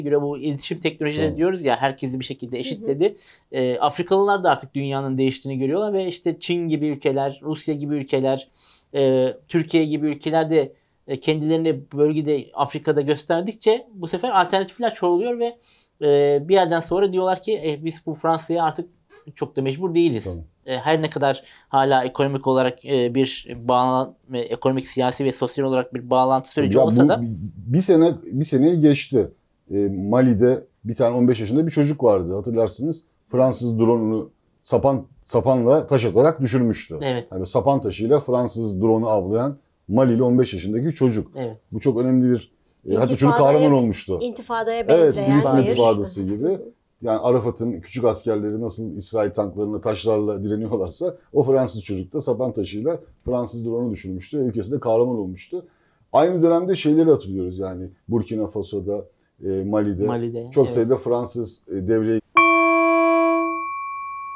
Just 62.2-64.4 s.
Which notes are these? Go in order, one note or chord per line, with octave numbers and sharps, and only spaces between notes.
E4 C#6 D7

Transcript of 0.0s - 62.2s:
göre bu iletişim teknolojileri Tabii. diyoruz ya herkesi bir şekilde eşitledi. E, Afrikalılar da artık dünyanın değiştiğini görüyorlar ve işte Çin gibi ülkeler, Rusya gibi ülkeler, e, Türkiye gibi ülkeler de e, kendilerini bölgede Afrika'da gösterdikçe bu sefer alternatifler çoğalıyor ve e, bir yerden sonra diyorlar ki e, biz bu Fransa'ya artık çok da mecbur değiliz. Tabii. E, her ne kadar hala ekonomik olarak e, bir bağlan ve ekonomik, siyasi ve sosyal olarak bir bağlantı süreci Ya olsa bu da bir sene bir seneyi geçti. E, Mali'de bir tane 15 yaşında bir çocuk vardı hatırlarsınız. Fransız drone'unu sapan sapanla taş atarak düşürmüştü. evet, Yani sapan taşıyla Fransız drone'u avlayan Mali'li 15 yaşındaki çocuk. evet. Bu çok önemli bir e, hatta çocuk İntifadaya- kahraman olmuştu. İntifadaya Evet, benzeyen Filistin bir- intifadası gibi. Yani Arafat'ın küçük askerleri nasıl İsrail tanklarına taşlarla direniyorlarsa o Fransız çocuk da sapan taşıyla Fransız drone'u düşürmüştü ve ülkesinde kahraman olmuştu. Aynı dönemde şeyleri hatırlıyoruz yani Burkina Faso'da, e, Mali'de. Mali'de. Çok evet. sayıda Fransız e, devreye